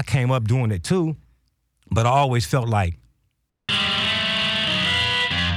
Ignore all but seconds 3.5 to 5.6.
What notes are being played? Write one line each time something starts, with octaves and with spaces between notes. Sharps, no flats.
G3 G#3
G#3 A3
F#3 D#4
B4 F5
F2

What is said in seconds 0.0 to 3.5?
came up doing it too, but I always felt like,